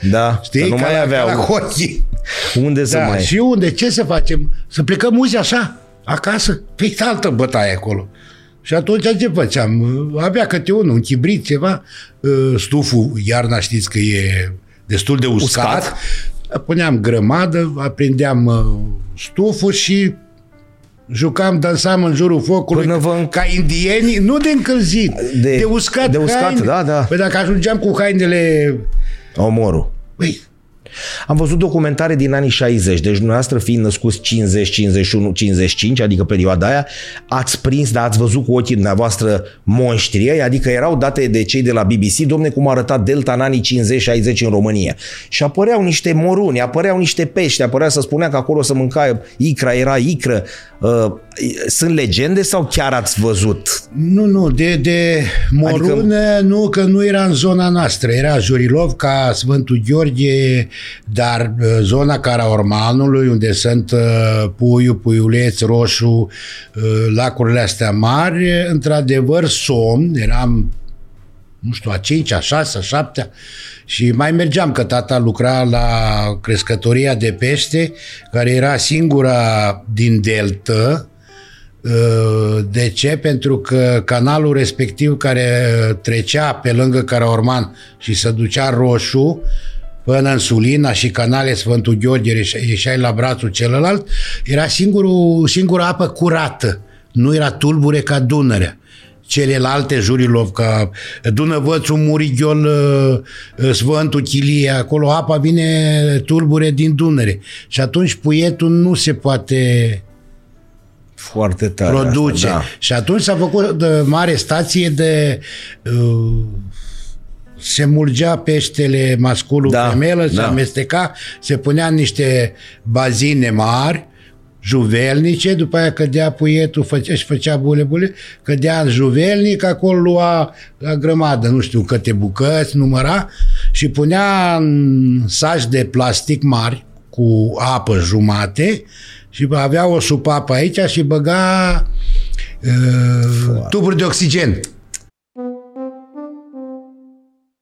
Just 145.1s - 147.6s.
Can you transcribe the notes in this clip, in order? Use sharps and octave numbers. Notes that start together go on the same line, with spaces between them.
B3
C4
D4
C4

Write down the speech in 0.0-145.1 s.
Da, Știi? că nu Ca mai la- aveau. ca La hockey. Unde să Da, mai... și unde? Ce să facem? Să plecăm uzi așa, acasă? Păi altă bătaie acolo. Și atunci ce făceam? Avea câte unul, un chibrit, ceva. Uh, Stuful, iarna știți că e destul de uscat. Uscat. Puneam grămadă, aprindeam uh, stuful și jucam, dansam în jurul focului Până vă- ca indienii, nu de încălzit, De- de, de uscat. de uscat, haine. da, da. Păi dacă ajungeam cu hainele... Omorul. Păi, Am văzut documentare din anii 60, deci dumneavoastră fiind născuți 50, 51, 55, adică perioada aia, ați prins, dar ați văzut cu ochii dumneavoastră monștri, adică erau date de cei de la BBC, domne, cum arăta Delta în anii 50-60 în România. Și apăreau niște moruni, apăreau niște pești, apărea să spunea că acolo să mânca icra, era icră. Uh, sunt legende sau chiar ați văzut? Nu, nu, de, de morune, adică... nu, că nu era în zona noastră. Era Jurilovca, Sfântul Gheorghe, dar uh, zona Caraormanului, unde sunt uh, Puiu, Puiuleț, Roșu, uh, lacurile astea mari, într-adevăr somn, eram nu știu, a cincea, a șasea, a șaptea și mai mergeam că tata lucra la crescătoria de pește, care era singura din Delta, de ce? Pentru că canalul respectiv care trecea pe lângă Caraorman și se ducea roșu până în Sulina și canale Sfântul Gheorghe ieșai la brațul celălalt, era singurul, singura apă curată. Nu era tulbure ca Dunărea celelalte jurilor, ca Dunăvățul, Murighiol, Sfântul Chilie, acolo apa vine tulbure din Dunăre. Și atunci puietul nu se poate foarte tare produce. Asta, da. Și atunci s-a făcut de mare stație de uh, se mulgea peștele masculul da, femelă, se da. amesteca, se punea niște bazine mari, juvelnice, după aia cădea puietul, făcea, și făcea bule-bule, cădea în juvelnic, acolo lua la grămadă, nu știu câte bucăți, număra și punea în saci de plastic mari cu apă jumate și avea o supapă aici și băga uh, tuburi de oxigen.